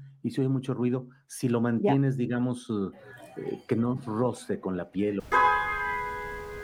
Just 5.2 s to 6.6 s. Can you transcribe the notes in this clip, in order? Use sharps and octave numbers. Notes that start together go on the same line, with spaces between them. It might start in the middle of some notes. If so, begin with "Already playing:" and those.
G#4 B4 C5 G#5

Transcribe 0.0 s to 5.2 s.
y se oye mucho ruido. Si lo mantienes, digamos, que no roce con la piel